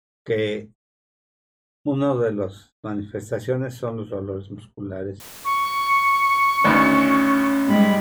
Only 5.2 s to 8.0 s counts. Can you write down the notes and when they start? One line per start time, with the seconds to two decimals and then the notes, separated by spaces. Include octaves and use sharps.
5.44 C#6
6.64 G#1 D2 C#4
7.67 G#2 G3 G#3 B5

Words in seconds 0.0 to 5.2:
que una de las manifestaciones son los dolores musculares.